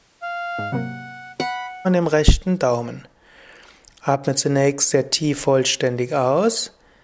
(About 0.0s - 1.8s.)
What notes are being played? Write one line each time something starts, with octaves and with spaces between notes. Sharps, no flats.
F5
G#2
C3 F#3 A#3 F#5
F#5 B5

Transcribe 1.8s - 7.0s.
und dem rechten Daumen. Atme zunächst sehr tief vollständig aus.